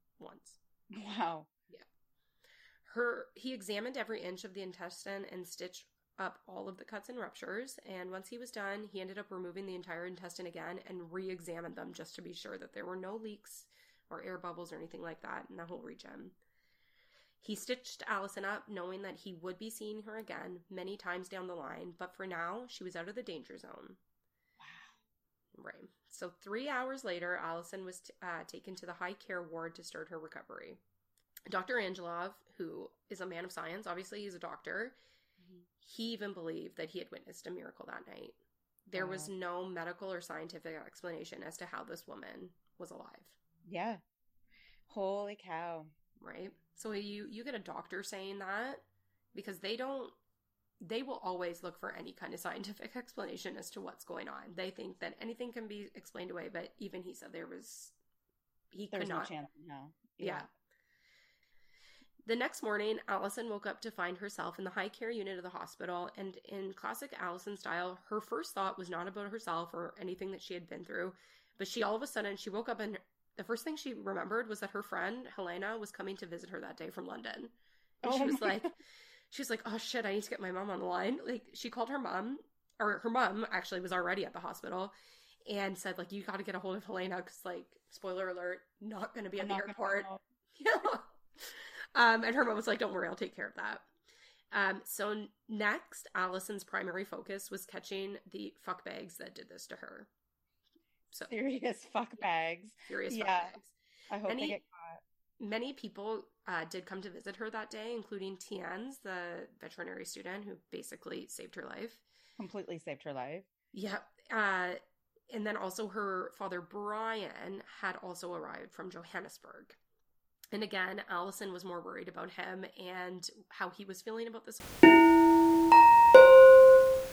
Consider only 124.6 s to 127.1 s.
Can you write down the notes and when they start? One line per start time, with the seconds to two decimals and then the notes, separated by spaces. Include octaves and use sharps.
124.83 E4
125.72 A#5
126.15 C5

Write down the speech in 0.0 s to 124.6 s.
once. Wow. Yeah. Her he examined every inch of the intestine and stitched up all of the cuts and ruptures, and once he was done, he ended up removing the entire intestine again and re examined them just to be sure that there were no leaks or air bubbles or anything like that in the whole region. He stitched Alison up, knowing that he would be seeing her again many times down the line, but for now, she was out of the danger zone. Wow. Right. So, three hours later, Alison was t- uh, taken to the high care ward to start her recovery. Dr. Angelov, who is a man of science, obviously he's a doctor, he even believed that he had witnessed a miracle that night. There was no medical or scientific explanation as to how this woman was alive. Yeah. Holy cow. Right? So you you get a doctor saying that because they don't they will always look for any kind of scientific explanation as to what's going on. They think that anything can be explained away, but even he said there was he There's could not. No chance. No. Yeah. yeah. The next morning, Alison woke up to find herself in the high care unit of the hospital, and in classic Alison style, her first thought was not about herself or anything that she had been through, but she all of a sudden she woke up and the first thing she remembered was that her friend Helena was coming to visit her that day from London. And Oh she was like God. she was like, "Oh shit, I need to get my mom on the line." Like she called her mom or her mom actually was already at the hospital and said like, "You got to get a hold of Helena cuz like spoiler alert, not going to be at I'm the airport." Yeah. Um, and her mom was like, "Don't worry, I'll take care of that." Um, so next, Alison's primary focus was catching the fuckbags that did this to her. So Serious fuck bags. Serious Yeah. fuckbags. I hope Any- they get caught. Many people uh, did come to visit her that day, including Tienz, the veterinary student who basically saved her life. Completely saved her life. Yep. Uh, and then also her father Brian had also arrived from Johannesburg. And again, Alison was more worried about him and how he was feeling about this